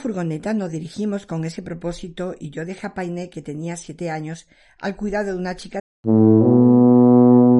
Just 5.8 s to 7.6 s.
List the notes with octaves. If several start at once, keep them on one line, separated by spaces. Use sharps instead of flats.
A2
B2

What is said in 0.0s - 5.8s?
furgoneta nos dirigimos con ese propósito y yo dejé a Painé, que tenía siete años, al cuidado de una chica